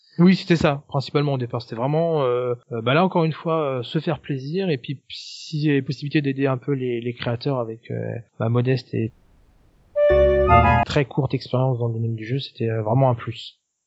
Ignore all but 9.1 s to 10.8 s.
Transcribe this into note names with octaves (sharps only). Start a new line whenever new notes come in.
D5
C#2 F#4 A6
E2 A#2 A3 F5 A5 D#6
G#2 B2 G#5 B5